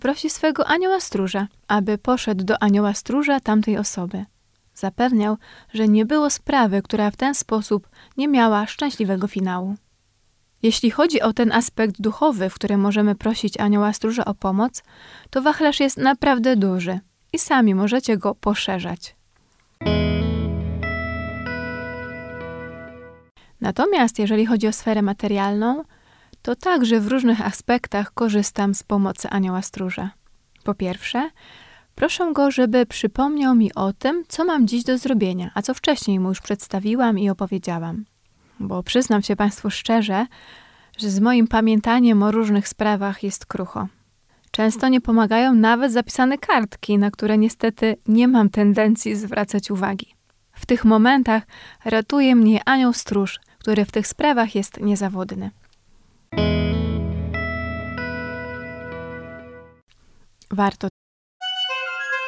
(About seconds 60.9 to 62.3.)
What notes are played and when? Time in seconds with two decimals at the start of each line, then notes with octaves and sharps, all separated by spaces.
61.41 F#5
61.54 F#5
61.69 C5
61.85 F6
61.99 G#6
62.11 C5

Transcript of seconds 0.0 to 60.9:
prosi swego anioła stróża, aby poszedł do anioła stróża tamtej osoby. Zapewniał, że nie było sprawy, która w ten sposób nie miała szczęśliwego finału. Jeśli chodzi o ten aspekt duchowy, w którym możemy prosić anioła stróża o pomoc, to wachlarz jest naprawdę duży i sami możecie go poszerzać. Natomiast jeżeli chodzi o sferę materialną, to także w różnych aspektach korzystam z pomocy anioła stróża. Po pierwsze, proszę go, żeby przypomniał mi o tym, co mam dziś do zrobienia, a co wcześniej mu już przedstawiłam i opowiedziałam. Bo przyznam się Państwu szczerze, że z moim pamiętaniem o różnych sprawach jest krucho. Często nie pomagają nawet zapisane kartki, na które niestety nie mam tendencji zwracać uwagi. W tych momentach ratuje mnie anioł stróż, który w tych sprawach jest niezawodny. Warto